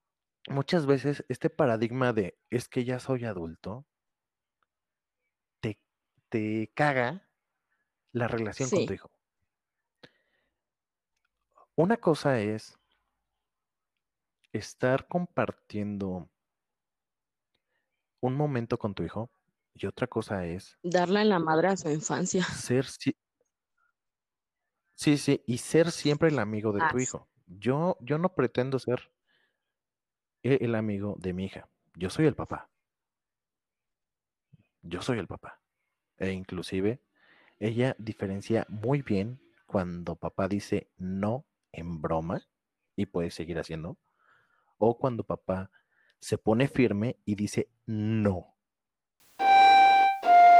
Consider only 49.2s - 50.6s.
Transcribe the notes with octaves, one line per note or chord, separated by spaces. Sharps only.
G5
F5